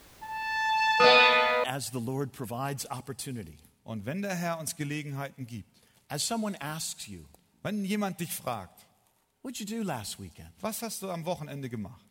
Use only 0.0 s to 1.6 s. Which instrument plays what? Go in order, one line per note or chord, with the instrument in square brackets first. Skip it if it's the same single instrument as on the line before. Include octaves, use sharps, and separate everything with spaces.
[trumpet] A5
[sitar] A#3 B3 [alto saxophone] B4 [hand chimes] D#5 D#6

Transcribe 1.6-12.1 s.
as the Lord provides opportunity, Und wenn der Herr uns Gelegenheiten gibt, as someone asks you, wenn jemand dich fragt, What'd you do last weekend? was hast du am Wochenende gemacht?